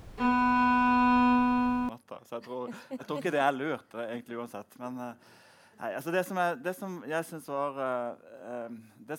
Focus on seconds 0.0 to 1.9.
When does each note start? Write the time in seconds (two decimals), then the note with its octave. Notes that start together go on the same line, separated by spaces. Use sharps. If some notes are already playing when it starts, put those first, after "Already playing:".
0.18 B3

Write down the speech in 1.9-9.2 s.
natta. Så jeg tror, jeg tror, ikke det er lurt, egentlig uansett. Men nei, altså det, som jeg, det som jeg synes var uh, Det